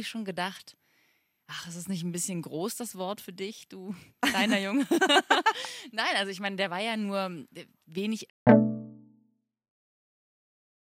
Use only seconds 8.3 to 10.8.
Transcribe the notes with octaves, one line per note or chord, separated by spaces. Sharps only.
B2 A3 D4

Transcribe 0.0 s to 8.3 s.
ich schon gedacht, Ach, ist es nicht ein bisschen groß, das Wort für dich, du kleiner Junge? Nein, also ich meine, der war ja nur wenig,